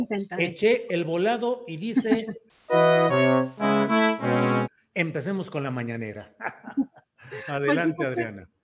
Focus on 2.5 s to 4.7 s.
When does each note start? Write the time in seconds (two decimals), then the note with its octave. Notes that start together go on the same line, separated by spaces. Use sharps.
2.70 E3 E4 F#4 B4 D#5
3.10 C3 C#5
3.60 C#3 G#3 B3 E4
3.88 A3 E4
4.21 B2 G#3 C4 C#4